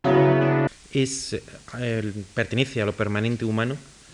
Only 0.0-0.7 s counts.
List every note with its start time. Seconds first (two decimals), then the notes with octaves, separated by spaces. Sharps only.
0.04 C#3 F#3 B3 C#4 E4
0.22 B3
0.41 D4